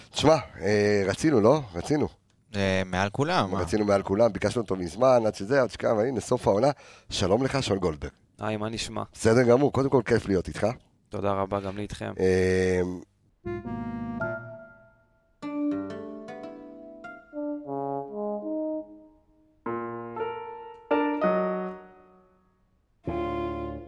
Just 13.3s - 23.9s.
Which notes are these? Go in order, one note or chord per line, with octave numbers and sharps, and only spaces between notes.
B1 G#2 F4
G#1 G#2 B2 A#3
A#2 E5 A5 F6
D4
G2
A3
B3
E4
F5
D4
C#3
G#3
D#4
A#2
A4 A#4
D4 A#4 A5
F#3 D#5
D2 A2 F4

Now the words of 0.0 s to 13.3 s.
תשמע, אה, רצינו, לא? רצינו. אה, מעל כולם. רצינו מעל כולם, ביקשנו אותו מזמן, עד שזה, עד שכמה, הנה, סוף העונה. שלום לך, שון גולדברג. היי, מה נשמע? בסדר גמור, קודם כל כיף להיות איתך. תודה רבה גם לי איתכם.